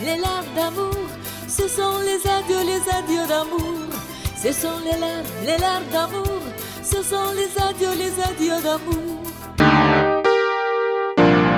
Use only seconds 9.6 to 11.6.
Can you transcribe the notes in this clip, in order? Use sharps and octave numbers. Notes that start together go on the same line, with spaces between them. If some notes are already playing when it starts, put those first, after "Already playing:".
Already playing: D#2 D3 A3 D#4 G4
G4 A#4
C2 A#2 F3 A#3 D4